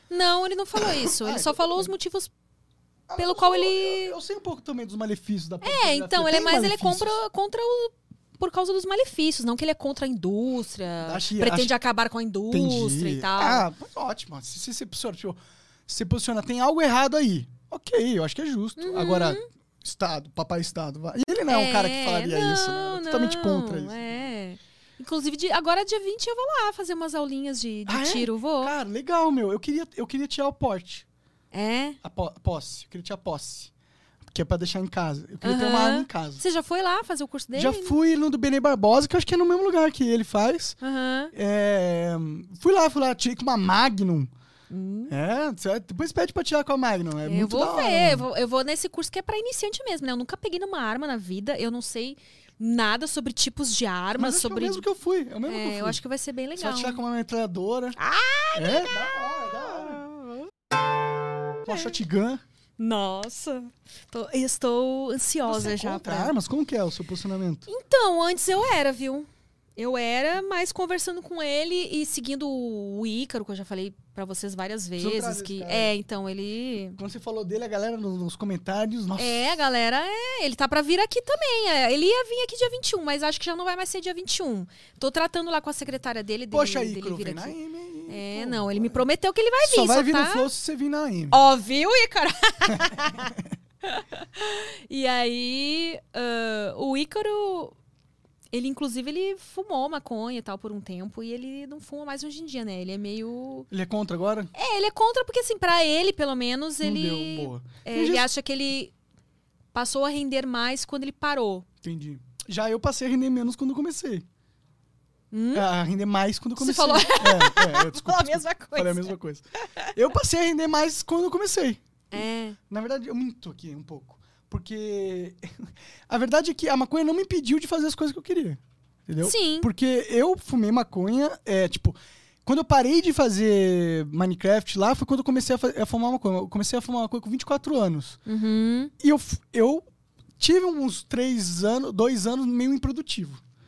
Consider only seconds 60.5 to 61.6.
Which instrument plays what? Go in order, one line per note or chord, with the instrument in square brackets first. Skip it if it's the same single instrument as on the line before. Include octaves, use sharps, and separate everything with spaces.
[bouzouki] D3 A4 C5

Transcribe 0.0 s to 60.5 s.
Não, ele não falou isso. Ah, Ele só então falou tudo os motivos. Ah, Pelo qual sou- ele- Eu, eu sei um pouco também dos malefícios da É, pornografia. então, ele é mais ele é contra, contra o. Por causa dos malefícios, não que ele é contra a indústria, pretende acabar com a indústria Entendi. e tal. Ah, ótimo. Se você se posiciona, tipo, se posiciona, tem algo errado aí. Ok, eu acho que é justo. Uhum. Agora, Estado, papai Estado. vai- E ele não é, um cara que falaria não, isso, né? É totalmente não, contra isso. É. Inclusive, de- agora dia 20 eu vou lá fazer umas aulinhas de, de Ah, é? tiro. Vou. Cara, legal, meu. Eu queria, eu queria tirar o porte. É. A, po- a posse. Eu queria tirar a posse. Que é pra deixar em casa. Eu queria ter uma arma em casa. Você já foi lá fazer o curso dele? Já fui no do Benê Barbosa, que eu acho que é no mesmo lugar que ele faz. Aham. É, fui lá, fui lá, tirei com uma Magnum. É, você- depois pede pra tirar com a Magnum. É eu muito vou ver, eu vou, eu vou nesse curso que é pra iniciante mesmo, né? Eu nunca peguei numa arma na vida, eu não sei nada sobre tipos de armas, Mas sobre. é o mesmo que eu fui. É o mesmo que eu É, fui. eu acho que vai ser bem legal. vai tirar com uma metralhadora. Ah, é, da hora, da hora.